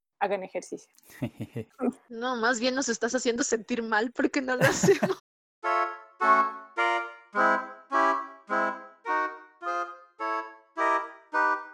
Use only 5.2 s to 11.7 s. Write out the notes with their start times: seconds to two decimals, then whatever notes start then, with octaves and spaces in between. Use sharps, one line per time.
5.64 F4 A4 C#5 E5
6.21 A3 C#4 F#4 A4
6.77 F4 A#4 D5 F5
7.34 G#3 C4 E4
7.91 C#4 E4 G4
8.49 G#3 C4 E4
9.05 D#4 F#4 A#4
9.62 F4 G#4 C5
10.19 E4 A4 C#5
10.77 E4 G4 A#4 D#5
11.33 D#4 G4 B4